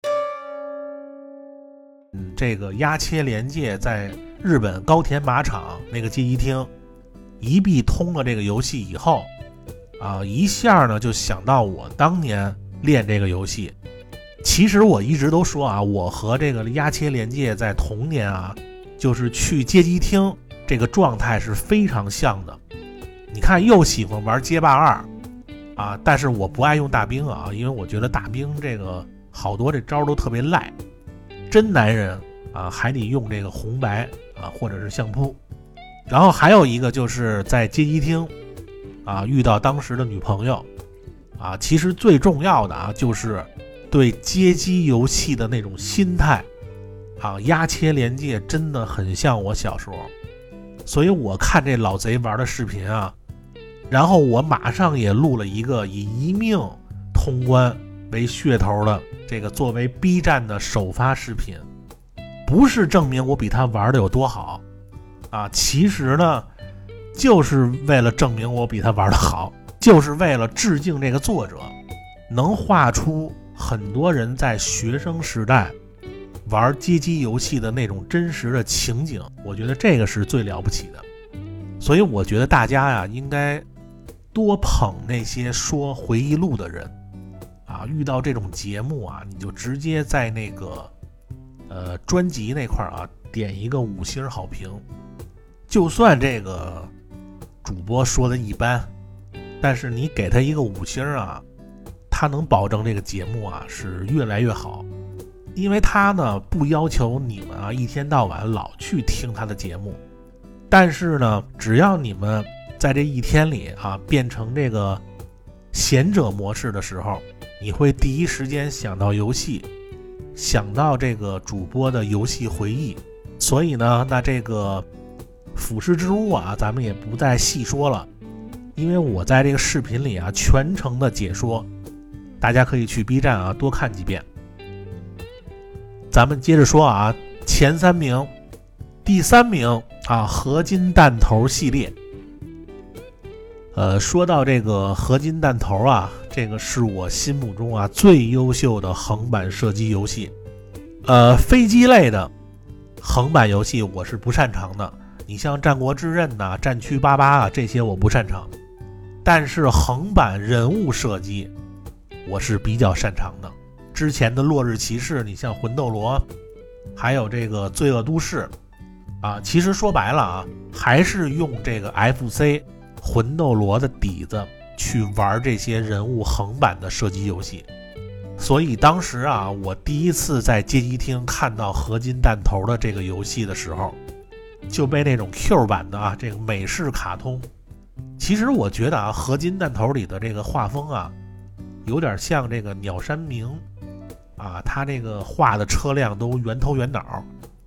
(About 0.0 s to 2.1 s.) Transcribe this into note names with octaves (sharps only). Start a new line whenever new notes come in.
C#4 D5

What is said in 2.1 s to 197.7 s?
这个压切连介在日本高田马场那个街机厅一币通了这个游戏以后啊，一下呢就想到我当年练这个游戏。其实我一直都说啊，我和这个压切连接在童年啊，就是去街机厅这个状态是非常像的。你看，又喜欢玩街霸二啊，但是我不爱用大兵啊，因为我觉得大兵这个。好多这招都特别赖，真男人啊还得用这个红白啊或者是相扑，然后还有一个就是在街机厅啊遇到当时的女朋友啊，其实最重要的啊就是对街机游戏的那种心态啊，压切连接真的很像我小时候，所以我看这老贼玩的视频啊，然后我马上也录了一个以一命通关为噱头的。这个作为 B 站的首发视频，不是证明我比他玩的有多好啊，其实呢，就是为了证明我比他玩的好，就是为了致敬这个作者，能画出很多人在学生时代玩街机游戏的那种真实的情景，我觉得这个是最了不起的。所以我觉得大家呀，应该多捧那些说回忆录的人。啊，遇到这种节目啊，你就直接在那个呃专辑那块儿啊点一个五星好评。就算这个主播说的一般，但是你给他一个五星啊，他能保证这个节目啊是越来越好，因为他呢不要求你们啊一天到晚老去听他的节目，但是呢，只要你们在这一天里啊变成这个贤者模式的时候。你会第一时间想到游戏，想到这个主播的游戏回忆，所以呢，那这个腐蚀之屋啊，咱们也不再细说了，因为我在这个视频里啊全程的解说，大家可以去 B 站啊多看几遍。咱们接着说啊，前三名，第三名啊，合金弹头系列。呃，说到这个合金弹头啊，这个是我心目中啊最优秀的横版射击游戏。呃，飞机类的横版游戏我是不擅长的，你像《战国之刃》呐、《战区八八》啊这些我不擅长。但是横版人物射击我是比较擅长的。之前的《落日骑士》，你像《魂斗罗》，还有这个《罪恶都市》啊，其实说白了啊，还是用这个 FC。魂斗罗的底子去玩这些人物横版的射击游戏，所以当时啊，我第一次在街机厅看到合金弹头的这个游戏的时候，就被那种 Q 版的啊这个美式卡通，其实我觉得啊，合金弹头里的这个画风啊，有点像这个鸟山明。啊，他这个画的车辆都圆头圆脑，